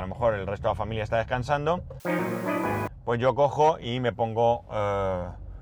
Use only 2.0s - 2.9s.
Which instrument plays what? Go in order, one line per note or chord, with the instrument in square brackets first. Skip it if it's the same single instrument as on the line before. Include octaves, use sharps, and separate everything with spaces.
[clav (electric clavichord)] F3 C#4 D#4
A#2 F#3
D4 E4 D5 D#5
G#1 D#2 B4 G#5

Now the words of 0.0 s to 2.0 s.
a lo mejor el resto de la familia está descansando,